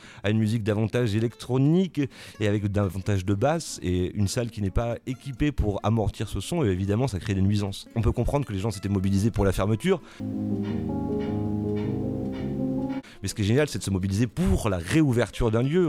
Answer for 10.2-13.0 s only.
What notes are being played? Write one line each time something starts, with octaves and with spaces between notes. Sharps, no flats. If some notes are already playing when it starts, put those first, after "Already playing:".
Already playing: G#2 C4 F4
G#2
G3
D#2
C#4
G#3
G#2
G#2
G#3
C2
C4
G3
C#2
C4
C#4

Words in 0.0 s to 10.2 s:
à une musique davantage électronique et avec davantage de basse et une salle qui n'est pas équipée pour amortir ce son et évidemment ça crée des nuisances. On peut comprendre que les gens s'étaient mobilisés pour la fermeture,